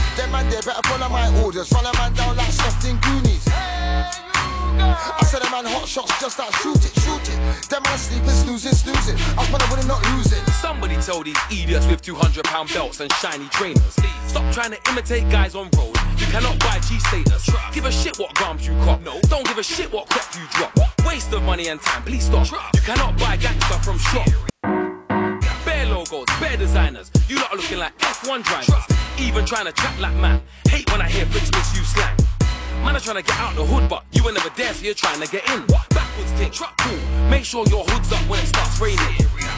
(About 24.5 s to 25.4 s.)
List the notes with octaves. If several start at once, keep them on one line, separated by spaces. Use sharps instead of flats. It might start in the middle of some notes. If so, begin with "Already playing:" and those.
G#1 G#2 F#3
G#1 G#2 F#3